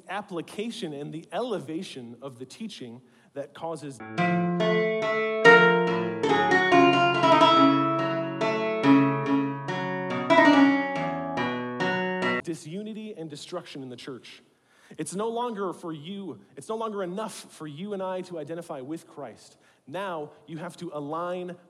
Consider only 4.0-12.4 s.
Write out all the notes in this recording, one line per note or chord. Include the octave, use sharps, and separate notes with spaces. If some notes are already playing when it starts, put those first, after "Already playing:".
Already playing: A2
F3
A3
A3
F3 A#4
A2
A4
F#3 G#4
F#4
C#3 F4
F4
A3 F4
E4
D#4
E4
C#3
F#3
A3
C#3
C#3
F#3
B2
E4
D#4
D4
F#3 C#4
E2
B2
F#3
B2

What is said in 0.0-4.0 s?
application and the elevation of the teaching that causes